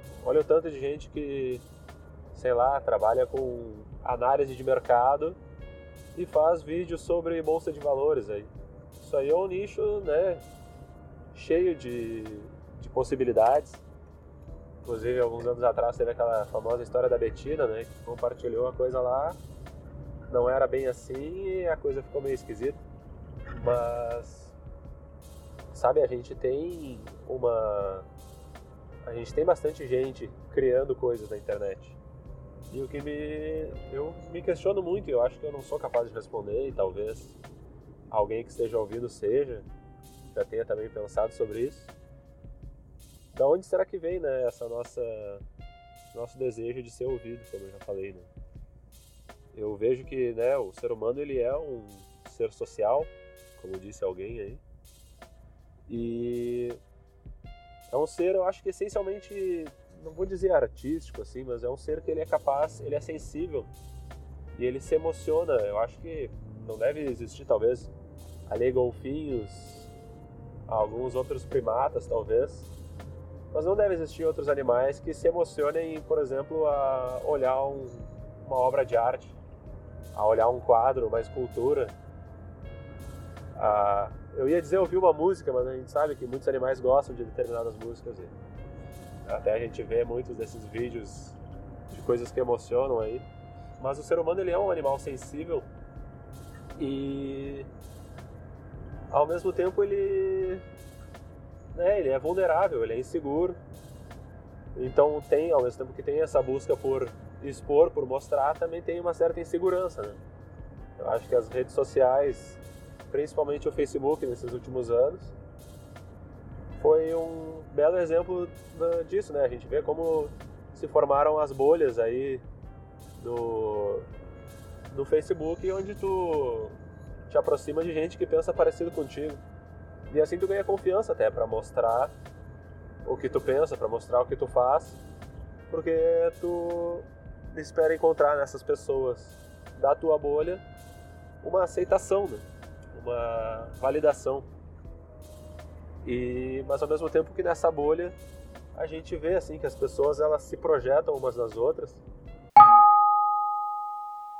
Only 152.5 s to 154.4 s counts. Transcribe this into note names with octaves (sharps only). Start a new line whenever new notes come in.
G#5 D#6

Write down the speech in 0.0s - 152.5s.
olha o tanto de gente que, sei lá, trabalha com análise de mercado e faz vídeos sobre bolsa de valores aí. Isso aí é um nicho, né, cheio de, de possibilidades. Inclusive, alguns anos atrás teve aquela famosa história da Betina, né? Que compartilhou a coisa lá, não era bem assim e a coisa ficou meio esquisita. Mas, sabe, a gente tem uma. A gente tem bastante gente criando coisas na internet. E o que me. Eu me questiono muito, e eu acho que eu não sou capaz de responder, e talvez alguém que esteja ouvindo seja já tenha também pensado sobre isso. Da onde será que vem, né, essa nossa nosso desejo de ser ouvido, como eu já falei, né? Eu vejo que, né, o ser humano ele é um ser social, como disse alguém aí. E é um ser, eu acho que essencialmente, não vou dizer artístico assim, mas é um ser que ele é capaz, ele é sensível e ele se emociona. Eu acho que não deve existir talvez ali golfinhos alguns outros primatas talvez, mas não deve existir outros animais que se emocionem, por exemplo, a olhar um, uma obra de arte, a olhar um quadro, uma escultura. A, eu ia dizer ouvir uma música, mas a gente sabe que muitos animais gostam de determinadas músicas e até a gente vê muitos desses vídeos de coisas que emocionam aí. Mas o ser humano ele é um animal sensível e ao mesmo tempo ele, né, ele é vulnerável, ele é inseguro. Então tem, ao mesmo tempo que tem essa busca por expor, por mostrar, também tem uma certa insegurança, né? Eu acho que as redes sociais, principalmente o Facebook nesses últimos anos, foi um belo exemplo disso, né? A gente vê como se formaram as bolhas aí no, no Facebook, onde tu te aproxima de gente que pensa parecido contigo. E assim tu ganha confiança até para mostrar o que tu pensa, para mostrar o que tu faz, porque tu espera encontrar nessas pessoas da tua bolha uma aceitação, né? uma validação. E mas ao mesmo tempo que nessa bolha a gente vê assim que as pessoas elas se projetam umas nas outras.